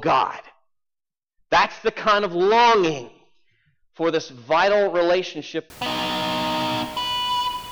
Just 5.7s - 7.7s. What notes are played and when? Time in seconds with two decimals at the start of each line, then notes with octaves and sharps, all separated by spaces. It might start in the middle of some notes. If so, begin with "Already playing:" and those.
5.82 B3 D#4
6.97 B4